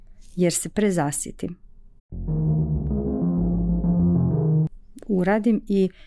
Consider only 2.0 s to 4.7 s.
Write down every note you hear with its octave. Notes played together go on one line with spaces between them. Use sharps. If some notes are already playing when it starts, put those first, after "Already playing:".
F1
D#3
D2
D2
C2
G#3
C4
F3
G#1
G#1
F3
F3
F2
C3
D#3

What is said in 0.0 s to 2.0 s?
jer se prezasitim